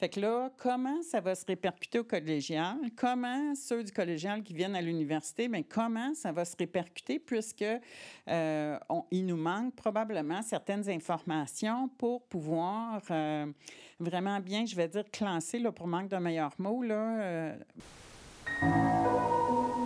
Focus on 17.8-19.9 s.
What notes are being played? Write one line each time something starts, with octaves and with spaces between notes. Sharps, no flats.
A#6
A1
B4
A#5
B3
A#5